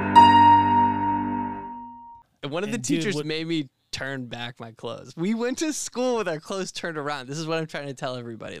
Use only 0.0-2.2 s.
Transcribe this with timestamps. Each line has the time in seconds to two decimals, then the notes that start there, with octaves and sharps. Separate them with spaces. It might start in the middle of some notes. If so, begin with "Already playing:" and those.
Already playing: G1 G2
0.16 A#5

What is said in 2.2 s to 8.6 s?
and one of the And dude, teachers what- made me turn back my clothes. We went to school with our clothes turned around. This is what I'm trying to tell everybody.